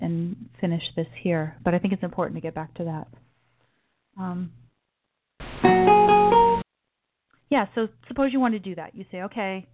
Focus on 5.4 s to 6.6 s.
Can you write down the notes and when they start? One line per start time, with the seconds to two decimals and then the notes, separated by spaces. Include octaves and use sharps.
5.64 A#2 F#3 F#4
5.87 G#4
6.09 G#4
6.32 A#4